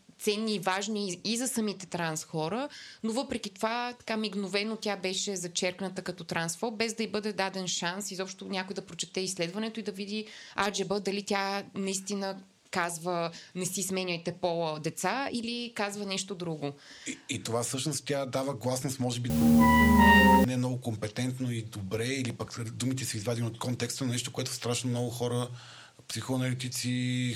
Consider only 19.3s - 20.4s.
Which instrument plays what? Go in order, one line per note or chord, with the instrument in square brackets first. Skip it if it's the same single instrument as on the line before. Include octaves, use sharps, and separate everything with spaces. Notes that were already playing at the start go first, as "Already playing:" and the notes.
Already playing: [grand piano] D#2
D#2
[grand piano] D#2 [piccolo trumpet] B5
[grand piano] G#3
[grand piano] G3 [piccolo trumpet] A#5
[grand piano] C4